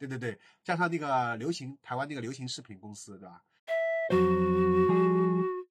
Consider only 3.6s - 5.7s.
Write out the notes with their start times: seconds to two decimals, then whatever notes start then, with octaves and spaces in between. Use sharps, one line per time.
3.68 E5
4.10 F2 F#3 F#4 C5
4.89 F3 G3 G#4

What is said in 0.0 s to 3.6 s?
对对对，加上那个流行台湾那个流行视频公司，对吧？